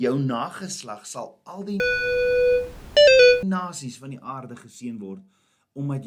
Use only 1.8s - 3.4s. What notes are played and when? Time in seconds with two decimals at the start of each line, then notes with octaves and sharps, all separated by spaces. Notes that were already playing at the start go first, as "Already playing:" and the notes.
Already playing: B4
2.97 D5
3.07 C5
3.19 B4